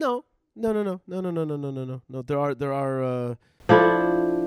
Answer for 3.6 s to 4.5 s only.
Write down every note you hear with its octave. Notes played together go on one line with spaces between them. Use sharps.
F3 D4 E4 A4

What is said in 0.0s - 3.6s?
no, no, no, no, no, no, no, no, no, no, no. No, there are there are uh,